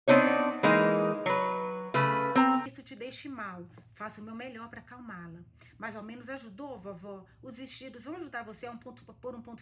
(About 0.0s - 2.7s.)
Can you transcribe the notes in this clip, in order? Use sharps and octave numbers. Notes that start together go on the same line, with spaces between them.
B3 C4 D4 D#4 C#5
E3 G#3 A#3 D#4
F#3 B4
C#3 A3 B4
C4 A#5